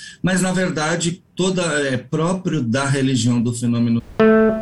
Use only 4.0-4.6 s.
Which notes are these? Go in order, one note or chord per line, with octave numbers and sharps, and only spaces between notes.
A3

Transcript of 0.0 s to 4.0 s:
Mas, na verdade, toda é próprio da religião, do fenômeno